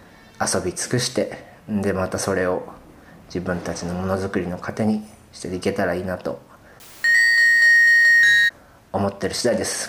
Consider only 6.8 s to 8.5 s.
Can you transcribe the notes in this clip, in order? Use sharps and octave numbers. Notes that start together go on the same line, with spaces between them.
A#6
B6
A#6
A#6
A#6
A#6
G#6